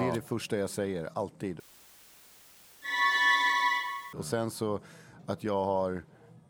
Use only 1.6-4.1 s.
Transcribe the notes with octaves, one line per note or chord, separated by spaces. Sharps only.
B5 C#6 A6 B6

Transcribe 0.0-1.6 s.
Det är det första jag säger, alltid.